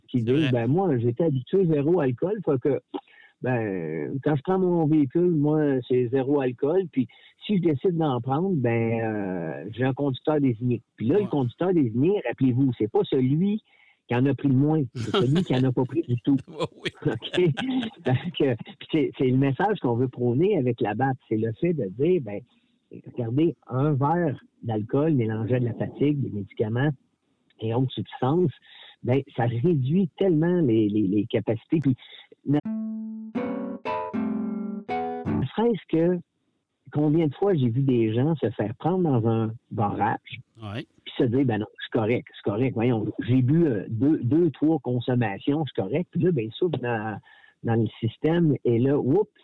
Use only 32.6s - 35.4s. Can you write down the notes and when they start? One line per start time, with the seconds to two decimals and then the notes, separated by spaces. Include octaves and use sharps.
32.65 A3
33.35 G3 A#3 C4 C#4 B4 C#5
33.85 A4 C5 D#5 A5 B5
34.14 G3 A3 C4
34.89 B3 G#4 F#5
35.25 B1 G2 E3 A3 D4 F#4